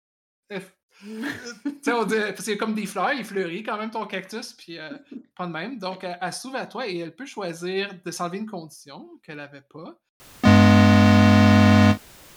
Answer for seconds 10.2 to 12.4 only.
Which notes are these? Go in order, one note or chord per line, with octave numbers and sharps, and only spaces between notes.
G2 G#3 B3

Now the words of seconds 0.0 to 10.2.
Euh, a comme des fleurs, il fleurit quand même ton cactus, puis euh, pas de même. Donc, elle, elle s'ouvre à toi et elle peut choisir de s'enlever une condition qu'elle avait pas.